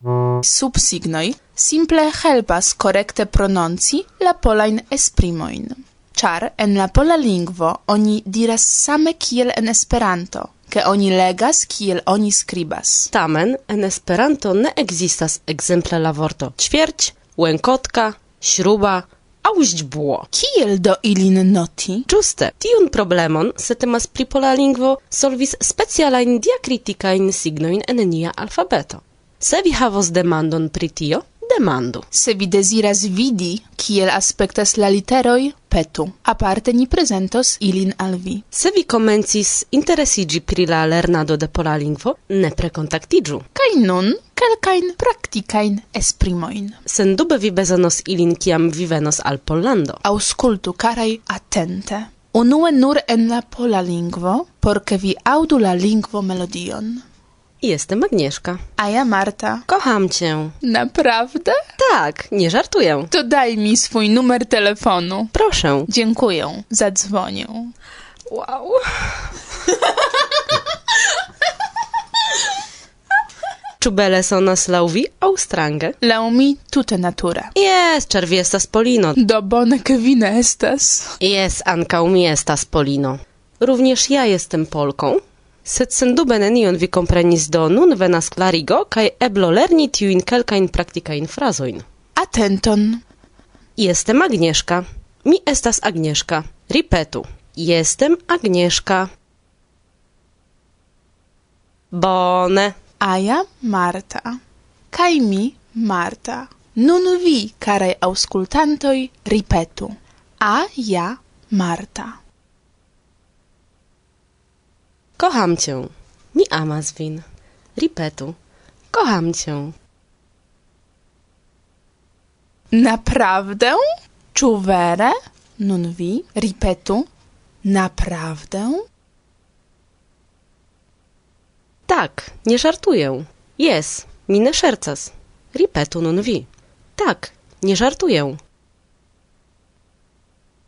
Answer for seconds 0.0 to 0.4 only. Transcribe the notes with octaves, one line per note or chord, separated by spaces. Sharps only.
B2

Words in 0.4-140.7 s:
subsignoj simple helpas korekte prononci la polajn esprimojn. Czar en la pola lingvo oni diras same kiel en Esperanto– ke oni legas kiel oni skribas. Tamen en Esperanto ne ekzistas ekzemple la vorto ćwierć, łękotka, śruba aŭ źdźbło. Kiel do ilin noti? Ĝuste, tiun problemon, se temas pri pola lingvo, solvis specialajn diakritikajn signojn en nia alfabeto. Se vi havos demandon pri tio, demando. Se vi desiras vidi kiel aspektas la literoj, petu. Aparte ni presentos ilin al vi. Se vi komencis interesiĝi pri la lernado de pola lingvo, ne prekontaktiĝu. Kaj nun kelkajn praktikajn esprimojn. Sendube vi bezonos ilin kiam vi venos al Pollando. Aŭskultu, karaj, atente. Unue nur en la pola lingvo, por ke vi aŭdu la lingvo melodion. Jestem Agnieszka. A ja Marta. Kocham cię. Naprawdę? Tak, nie żartuję. To daj mi swój numer telefonu. Proszę. Dziękuję. Zadzwonię. Wow. Czubele są nas lauwi austrangę. Laumi tute natura. Jest czerwiestas polino. Dobone kevina estas. Jest ankaumi estas polino. Również ja jestem Polką, Sed sendube nenion vi komprenis do nun venas klarigo kaj eblo lerni tiujn kelkajn praktikajn frazojn. Atenton! Jestem Agnieszka. Mi estas Agnieszka. Ripetu. Jestem Agnieszka. Bone. Aja Marta. Kaj mi Marta. Nun vi, karaj auscultantoj, ripetu. Aja Marta. Kocham cię. Mi amas vin. Ripetu. Kocham cię. Naprawdę? Ĉu vere? Nun vi, ripetu. Naprawdę? Tak, nie żartuję. Jes, mi ne szercas. Ripetu nun vi. Tak, nie żartuję.